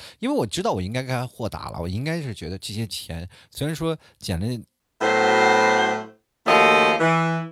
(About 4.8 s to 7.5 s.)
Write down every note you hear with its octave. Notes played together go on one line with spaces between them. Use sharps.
A2 F#3 B3 F#4 C5
D#2 F3 A3 C#4 F#4 D#5
E3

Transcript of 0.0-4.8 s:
因为我知道我应该该豁达了，我应该是觉得这些钱虽然说捡了，